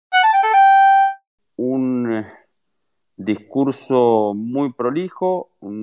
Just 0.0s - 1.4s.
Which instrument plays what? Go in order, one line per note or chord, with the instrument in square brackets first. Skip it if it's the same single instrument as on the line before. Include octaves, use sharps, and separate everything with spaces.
[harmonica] F#5
A5
G5
A4
G5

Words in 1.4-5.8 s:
un discurso muy prolijo,